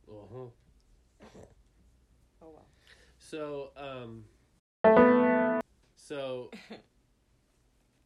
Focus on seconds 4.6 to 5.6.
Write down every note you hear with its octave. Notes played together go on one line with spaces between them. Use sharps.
A3
B3